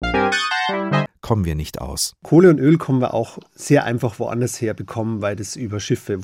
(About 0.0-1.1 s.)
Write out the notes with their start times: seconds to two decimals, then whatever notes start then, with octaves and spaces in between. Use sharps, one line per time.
0.02 A#1 F5
0.13 G2 C4 G4 A#4 G#5
0.32 C#6 D#6 F#6 G6 A6
0.51 F#5 A5 C6 G6 A#6
0.69 G3 E4
0.91 D3 G3 C5 D#5 E5 G#5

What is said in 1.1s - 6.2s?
kommen wir nicht aus. Kohle und Öl kommen wir auch sehr einfach woanders her bekommen, weil das über Schiffe